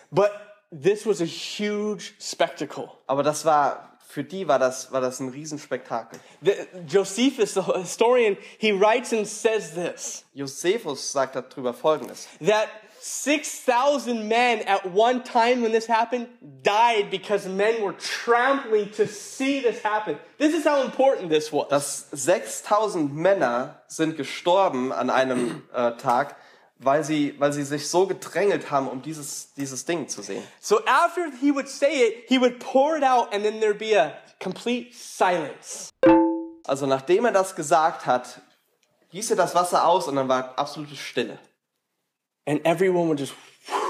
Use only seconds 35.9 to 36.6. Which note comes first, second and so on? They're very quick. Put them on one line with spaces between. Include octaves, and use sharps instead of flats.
C5 E4 A5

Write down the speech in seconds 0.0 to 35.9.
But this was a huge spectacle. Aber das war, für die war das, war das ein Riesenspektakel. The, Josephus, the historian, he writes and says this Josephus sagt darüber Folgendes. that 6,000 men at one time when this happened died because men were trampling to see this happen. This is how important this was. Dass 6000 Männer sind gestorben an einem äh, Tag, weil sie, weil sie sich so gedrängelt haben, um dieses, dieses Ding zu sehen. So after he would say it, he would pour it out and then there'd be a complete silence.